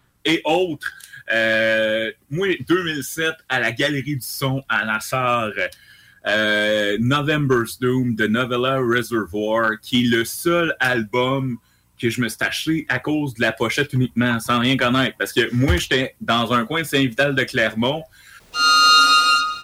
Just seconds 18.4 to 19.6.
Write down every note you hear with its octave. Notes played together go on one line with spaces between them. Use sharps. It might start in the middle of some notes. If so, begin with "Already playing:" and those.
D#6 F6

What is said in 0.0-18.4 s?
Et autres. Euh, moi, 2007, à la Galerie du Son, à Nassar, euh, November's Doom de Novella Reservoir, qui est le seul album que je me suis acheté à cause de la pochette uniquement, sans rien connaître. Parce que moi, j'étais dans un coin de Saint-Vital de Clermont.